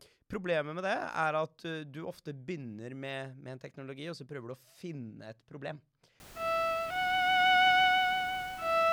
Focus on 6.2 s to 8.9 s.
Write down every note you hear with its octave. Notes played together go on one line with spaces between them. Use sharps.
E5
F#5
E5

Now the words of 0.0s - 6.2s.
problemet med det er at uh, du ofte begynner med, med en teknologi, og så prøver du å finne et problem.